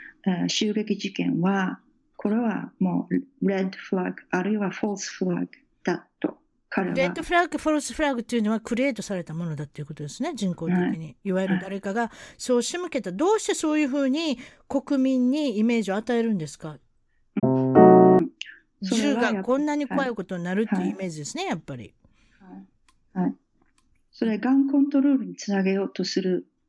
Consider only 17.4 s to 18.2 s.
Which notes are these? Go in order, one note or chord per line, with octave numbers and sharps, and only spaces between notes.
C3
F#3 A3 D#4 F#4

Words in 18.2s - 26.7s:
銃がこんなに怖いことになるっていうイメージですね、やっぱり。はい。はい。それ、ガンコントロールにつなげようとする